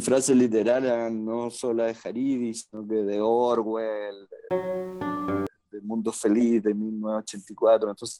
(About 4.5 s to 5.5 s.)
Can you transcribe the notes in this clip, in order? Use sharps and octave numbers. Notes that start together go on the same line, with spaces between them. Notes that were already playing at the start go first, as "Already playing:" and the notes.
F#3
D4
G2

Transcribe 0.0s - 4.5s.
frases literarias no solo de Haridi, sino que de Orwell,